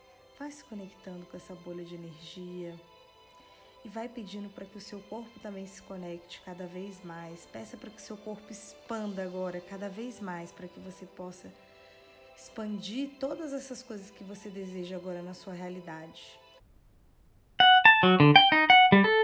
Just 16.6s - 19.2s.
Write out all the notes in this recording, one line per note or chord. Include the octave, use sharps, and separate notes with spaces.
F#5
A5
F#3
D3
G5
D#4
F#5
G3
A4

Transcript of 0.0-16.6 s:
Vai se conectando com essa bolha de energia e vai pedindo para que o seu corpo também se conecte cada vez mais. Peça para que o seu corpo expanda agora cada vez mais para que você possa expandir todas essas coisas que você deseja agora na sua realidade.